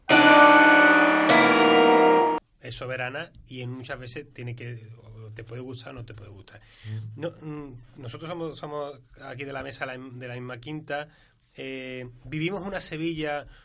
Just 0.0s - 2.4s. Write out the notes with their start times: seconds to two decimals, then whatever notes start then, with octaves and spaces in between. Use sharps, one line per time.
0.10 F3 D4 D#4 D5 F#5
1.29 A#3 B3 E4 A#4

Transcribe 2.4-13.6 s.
es soberana y en muchas veces tiene que o te puede gustar o no te puede gustar. No, mm, nosotros somos, somos aquí de la mesa de la misma quinta, eh, vivimos una Sevilla